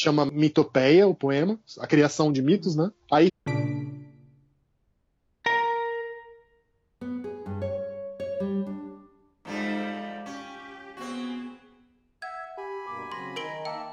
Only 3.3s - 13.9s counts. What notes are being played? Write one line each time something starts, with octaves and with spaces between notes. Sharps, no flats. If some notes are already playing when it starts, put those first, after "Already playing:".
A#2 C#3 D4 B6 D7
A#4 A#5
B3
G#4
G2
C#5
C#5
G3
D4
G#2 F3 G3 G#3 D#4 A4
C#4 G4
B3 C4 F#4 G#4
E5 F#5 G#6
G4 G#5 B5
G2 B2 A#3 D6
C#3 F#3 C4 C6 A#6
D#3 D#4 A#4 D7 G7
A#3 E5 G5 A5